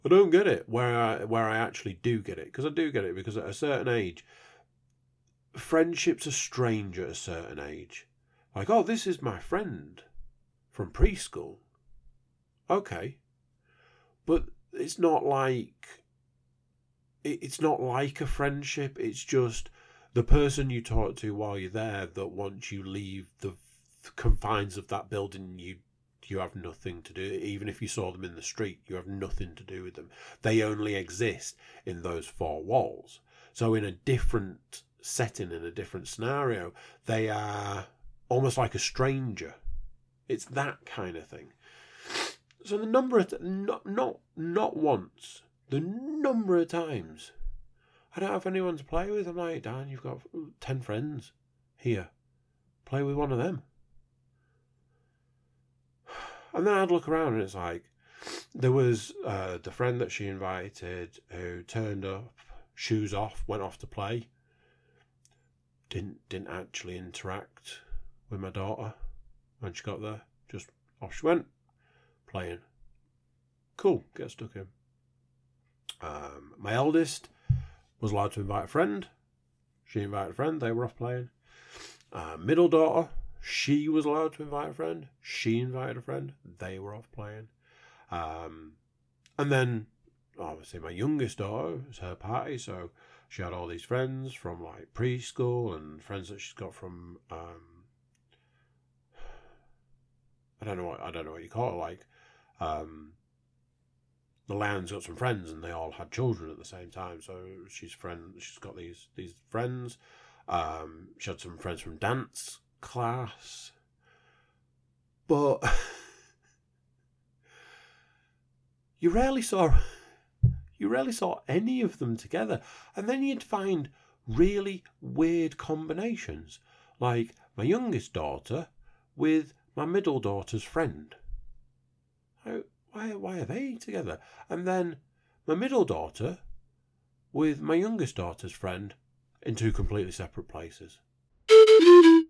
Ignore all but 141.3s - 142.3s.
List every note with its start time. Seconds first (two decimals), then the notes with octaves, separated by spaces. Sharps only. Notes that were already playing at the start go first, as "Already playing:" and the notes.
141.50 A4
141.67 A4
141.80 E4
141.85 F4
142.03 E4